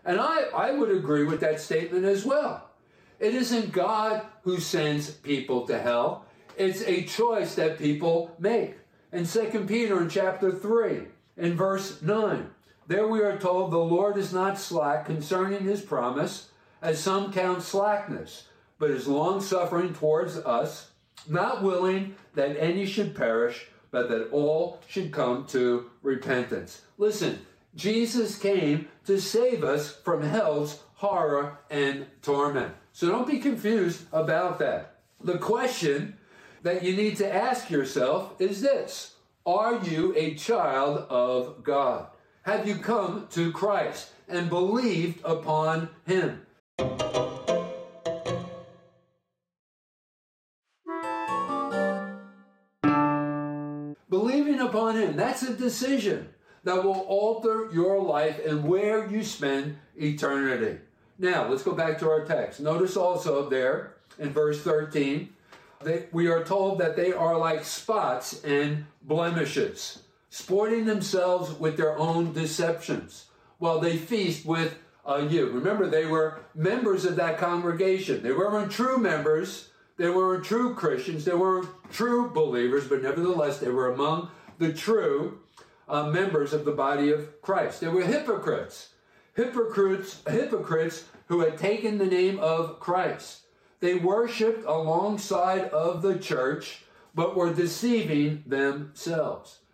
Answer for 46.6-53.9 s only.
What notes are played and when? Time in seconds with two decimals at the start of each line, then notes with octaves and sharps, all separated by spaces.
46.79 E2 G#2 C3
46.99 D4 D#4 A#4 D#5 G#5 A#5
47.14 C3 D#3 D4 D#4 G#4 B4
47.48 F3 A3 D#4 A#4 C5
48.06 E3
48.26 G2 F3 C#5
50.86 E4 F#4
51.03 C5 A5
51.28 B1 A#4 C#6
51.48 A#2 C#4 D6
51.71 G3 C4 G4 A#4 D5
52.84 D3 D4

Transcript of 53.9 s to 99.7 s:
Believing upon Him, that's a decision that will alter your life and where you spend eternity. Now, let's go back to our text. Notice also there in verse 13, that we are told that they are like spots and blemishes, sporting themselves with their own deceptions while they feast with uh, you. Remember, they were members of that congregation. They weren't true members. They weren't true Christians. They weren't true believers, but nevertheless, they were among the true uh, members of the body of Christ. They were hypocrites. Hypocrites, hypocrites who had taken the name of Christ. They worshiped alongside of the church, but were deceiving themselves.